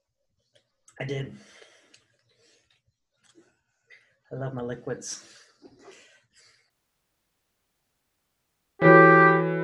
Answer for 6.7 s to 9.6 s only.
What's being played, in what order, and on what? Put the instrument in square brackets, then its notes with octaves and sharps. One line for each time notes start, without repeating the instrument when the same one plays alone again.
[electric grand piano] E3 [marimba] F#4 A4 C#5 [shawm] G4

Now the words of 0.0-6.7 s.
I did. I love my liquids.